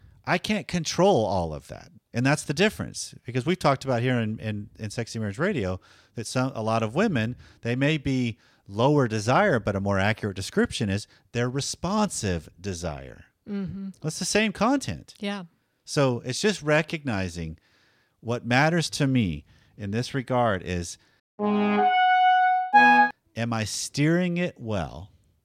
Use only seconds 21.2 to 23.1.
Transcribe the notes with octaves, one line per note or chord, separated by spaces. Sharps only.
G#2 C3 G#3
F#5
E3 B3 G#5